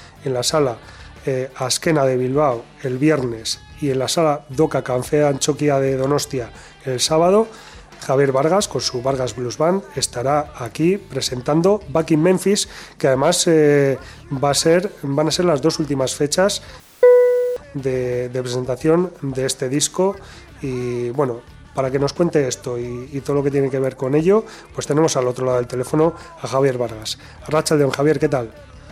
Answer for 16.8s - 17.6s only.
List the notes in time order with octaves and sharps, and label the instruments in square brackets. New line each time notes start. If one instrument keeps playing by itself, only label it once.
[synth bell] B4